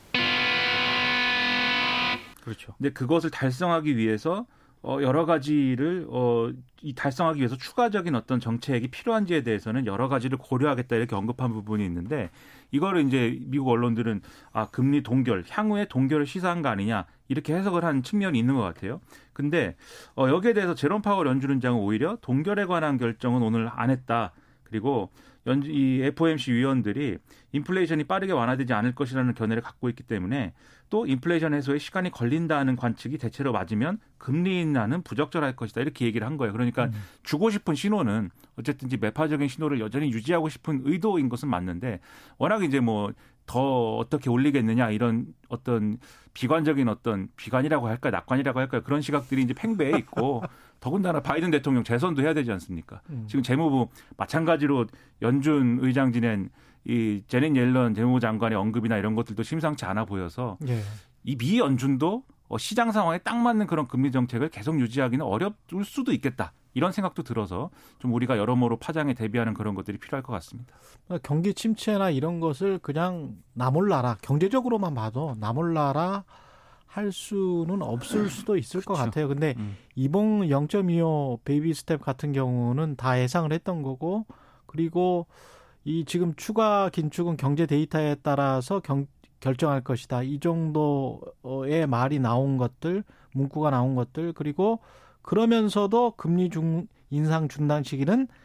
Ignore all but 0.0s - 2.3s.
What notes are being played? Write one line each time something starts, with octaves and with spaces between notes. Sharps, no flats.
B3 F4